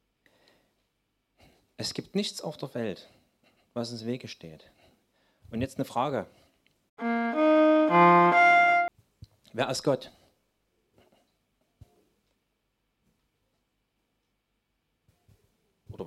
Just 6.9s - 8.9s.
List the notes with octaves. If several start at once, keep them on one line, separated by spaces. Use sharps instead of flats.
A#3
D#4
F3
F5